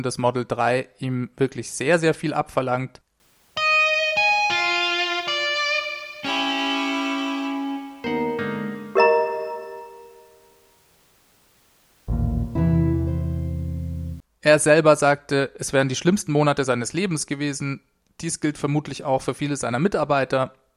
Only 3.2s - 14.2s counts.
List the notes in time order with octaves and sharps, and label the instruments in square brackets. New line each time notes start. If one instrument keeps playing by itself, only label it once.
[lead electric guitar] D#5
G#5
F4
D5
[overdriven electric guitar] C#4 [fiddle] E4 G4
[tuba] D#2 [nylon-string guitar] B3 D#4 [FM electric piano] A#4 A#5 [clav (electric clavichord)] C5 F#5
[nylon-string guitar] D3 [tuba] G#3 [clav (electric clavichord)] A#3 D#4
[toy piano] G4 A#4 D#5 A#5
[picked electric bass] A1 D#2 A#2
[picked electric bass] E2 C3 [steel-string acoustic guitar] E3 E4
[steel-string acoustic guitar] C5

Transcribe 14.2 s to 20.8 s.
Er selber sagte, es wären die schlimmsten Monate seines Lebens gewesen, dies gilt vermutlich auch für viele seiner Mitarbeiter.